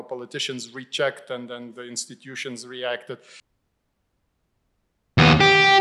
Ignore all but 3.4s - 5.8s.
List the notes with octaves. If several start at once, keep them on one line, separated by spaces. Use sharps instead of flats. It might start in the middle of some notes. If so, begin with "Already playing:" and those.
D#2 B3
G4